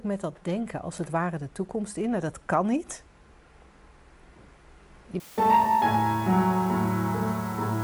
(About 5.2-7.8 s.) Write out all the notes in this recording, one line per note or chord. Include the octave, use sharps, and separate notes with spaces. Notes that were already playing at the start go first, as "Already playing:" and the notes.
A3 A5
A#5
A5
A2 G#5
F#3
A2
A3
A2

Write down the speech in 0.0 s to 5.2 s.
met dat denken als het ware de toekomst in. En dat kan niet. Je